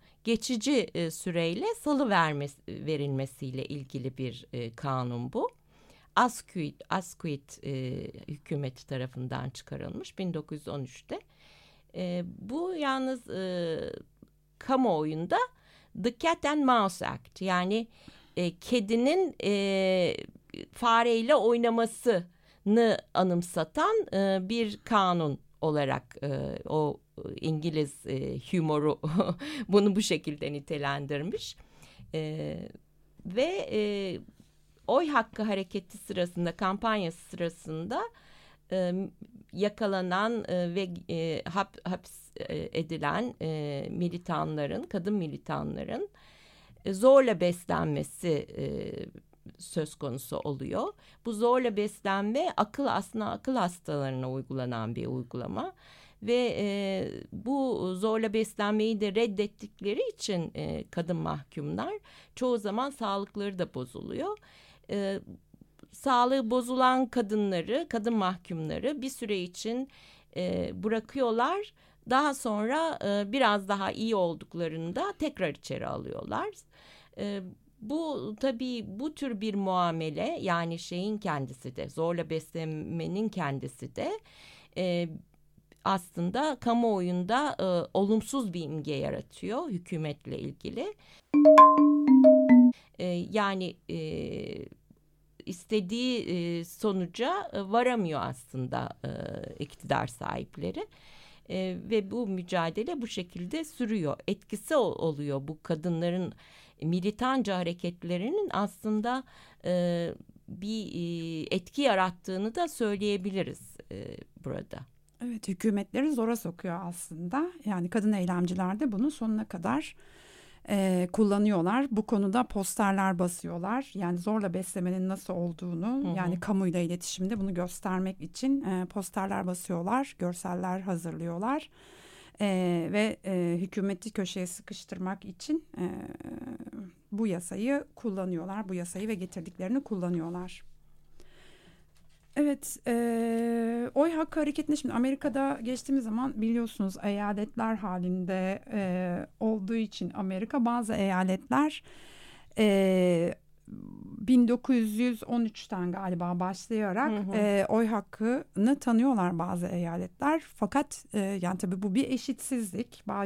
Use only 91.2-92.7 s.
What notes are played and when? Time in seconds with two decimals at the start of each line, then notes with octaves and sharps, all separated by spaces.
91.34 D4
91.45 D#5
91.58 C6
91.78 D4
92.08 C4
92.24 D#5
92.49 B3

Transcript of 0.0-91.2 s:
geçici süreyle salı vermesi, verilmesiyle ilgili bir kanun bu. Asquith, Asquith e, hükümeti tarafından çıkarılmış 1913'te. E, bu yalnız e, kamuoyunda The Cat and Mouse Act yani e, kedinin e, fareyle oynamasını anımsatan e, bir kanun olarak e, o İngiliz e, humoru bunu bu şekilde nitelendirmiş. E, ve e, oy hakkı hareketi sırasında kampanyası sırasında e, yakalanan e, ve e, hap, hapis e, edilen e, militanların kadın militanların e, zorla beslenmesi e, söz konusu oluyor. Bu zorla beslenme akıl aslında akıl hastalarına uygulanan bir uygulama ve e, bu zorla beslenmeyi de reddettikleri için e, kadın mahkumlar çoğu zaman sağlıkları da bozuluyor e, sağlığı bozulan kadınları, kadın mahkumları bir süre için e, bırakıyorlar. Daha sonra e, biraz daha iyi olduklarında tekrar içeri alıyorlar. E, bu tabii bu tür bir muamele yani şeyin kendisi de zorla beslemenin kendisi de e, aslında kamuoyunda e, olumsuz bir imge yaratıyor hükümetle ilgili.